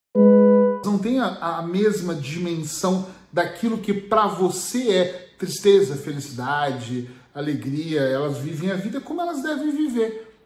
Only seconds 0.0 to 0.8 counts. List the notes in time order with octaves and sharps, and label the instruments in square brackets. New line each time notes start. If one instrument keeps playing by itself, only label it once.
[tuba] G#3 [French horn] B4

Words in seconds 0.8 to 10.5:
não têm a, a mesma dimensão daquilo que para você é tristeza, felicidade, alegria, elas vivem a vida como elas devem viver.